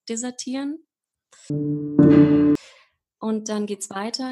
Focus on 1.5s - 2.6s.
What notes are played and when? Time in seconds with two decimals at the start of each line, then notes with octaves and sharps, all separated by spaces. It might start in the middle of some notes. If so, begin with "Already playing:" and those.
Already playing: D3
1.99 D3